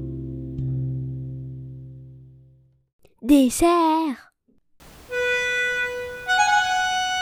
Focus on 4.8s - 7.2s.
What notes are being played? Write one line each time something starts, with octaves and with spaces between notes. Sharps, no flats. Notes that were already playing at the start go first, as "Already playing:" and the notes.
B4
F#5
G#5
F#5